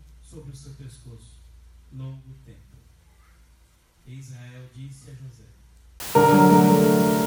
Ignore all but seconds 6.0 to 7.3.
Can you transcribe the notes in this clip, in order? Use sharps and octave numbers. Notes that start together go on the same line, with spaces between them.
D3 A#4
F#3
A3
F#3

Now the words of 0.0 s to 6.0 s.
sobre o seu pescoço longo tempo. E Israel disse a José: